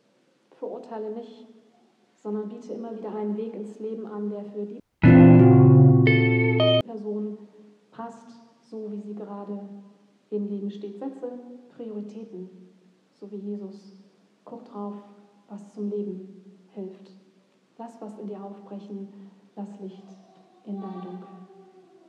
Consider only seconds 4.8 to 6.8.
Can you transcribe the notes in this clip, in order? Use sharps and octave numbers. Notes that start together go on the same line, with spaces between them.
A#2 E3 C4 D4 F4
C#3 F#4
A4
D#5